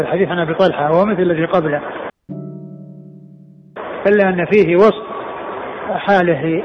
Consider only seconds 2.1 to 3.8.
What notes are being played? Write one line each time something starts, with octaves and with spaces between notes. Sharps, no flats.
D3 F#3 G3 D#4 E5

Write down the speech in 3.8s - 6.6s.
إلا أن فيه وصف حاله